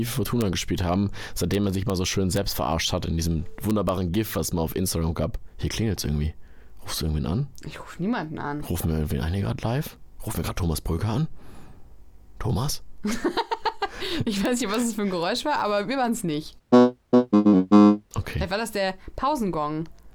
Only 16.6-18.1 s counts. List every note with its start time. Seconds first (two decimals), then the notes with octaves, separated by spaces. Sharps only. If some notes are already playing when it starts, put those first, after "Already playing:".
16.72 B2
17.13 B2
17.33 G#2
17.45 G#2
17.53 F#2
17.72 G#2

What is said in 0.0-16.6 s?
für Fortuna gespielt haben, seitdem er sich mal so schön selbst verarscht hat in diesem wunderbaren GIF, was es mal auf Instagram gab. Hier klingelt's irgendwie. Rufst du irgendwen an? Ich rufe niemanden an. Rufen wir irgendwen an hier gerade live? Rufen wir gerade Thomas Brücker an? Thomas? Ich weiß nicht, was es für ein Geräusch war, aber wir waren es nicht.